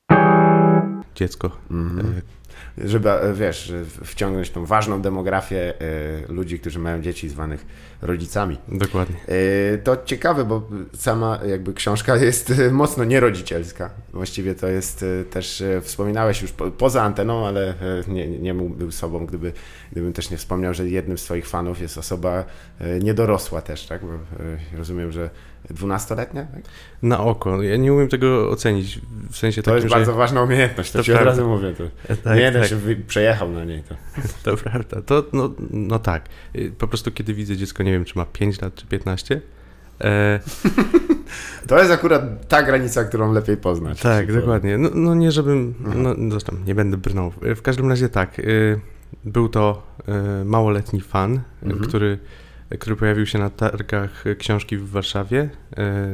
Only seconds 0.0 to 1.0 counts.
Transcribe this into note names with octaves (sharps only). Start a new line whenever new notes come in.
E3 G3 G#4 C#5 G5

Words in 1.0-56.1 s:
dziecko. Mm -hmm żeby, e, wiesz, wciągnąć tą ważną demografię e, ludzi, którzy mają dzieci zwanych rodzicami. Dokładnie. E, to ciekawe, bo sama jakby książka jest mocno nierodzicielska. Właściwie to jest też, wspominałeś już poza anteną, ale nie, nie mógłby sobą, gdyby, gdybym też nie wspomniał, że jednym z swoich fanów jest osoba niedorosła też, tak? Bo rozumiem, że dwunastoletnia? Tak? Na oko. Ja nie umiem tego ocenić. W sensie to takim, jest bardzo ważna umiejętność, to, to ci od razu mówię. To. Tak, nie jeden tak. się przejechał na niej. To, to prawda. To, no, no tak. Po prostu kiedy widzę dziecko, nie wiem, czy ma 5 lat, czy 15, e... To jest akurat ta granica, którą lepiej poznać. Tak, dokładnie. No, no, nie, żebym. No, zresztą nie będę brnął. W każdym razie tak. Y, był to y, małoletni fan, mhm. który który pojawił się na targach książki w Warszawie, e,